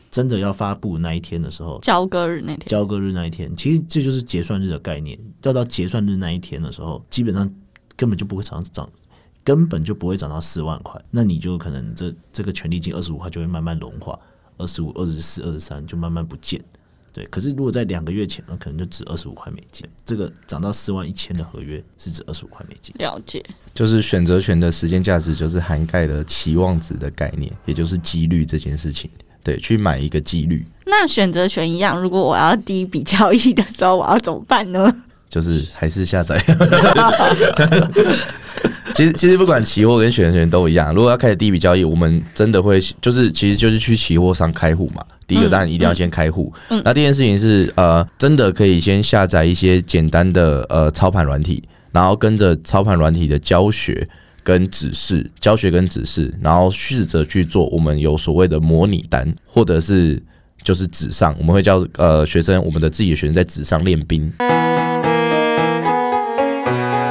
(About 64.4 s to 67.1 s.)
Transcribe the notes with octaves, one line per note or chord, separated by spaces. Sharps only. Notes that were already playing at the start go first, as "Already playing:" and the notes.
Already playing: B3
E3
E3
E3 A#3
D#4
E3
B3 G#4
G#4
A#3
C#4
B2 B3
G#4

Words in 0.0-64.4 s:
真的要发布那一天的时候，交割日那天，交割日那一天，其实这就是结算日的概念。要到结算日那一天的时候，基本上根本就不会涨涨，根本就不会涨到四万块。那你就可能这这个权利金二十五块就会慢慢融化，二十五、二十四、二十三就慢慢不见。对，可是如果在两个月前，那可能就值二十五块美金。这个涨到四万一千的合约是值二十五块美金。了解。就是选择权的时间价值就是涵盖了期望值的概念，也就是几率这件事情。对，去买一个几率，那选择权一样，如果我要第一笔交易的时候，我要怎么办呢？就是还是下载。其实其实不管期货跟选择权都一样，如果要开始第一笔交易，我们真的会就是其实就是去期货上开户嘛。第一个嗯当然一定要先开户，嗯那第二件事情是呃，真的可以先下载一些简单的呃操盘软体，然后跟着操盘软体的教学。跟指示，教学跟指示，然后试着去做我们有所谓的模拟单，或者是就是纸上，我们会教呃学生，我们的自己的学生在纸上练兵。